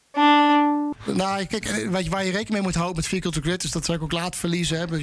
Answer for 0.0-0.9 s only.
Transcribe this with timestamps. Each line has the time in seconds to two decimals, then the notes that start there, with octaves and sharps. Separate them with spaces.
0.16 D4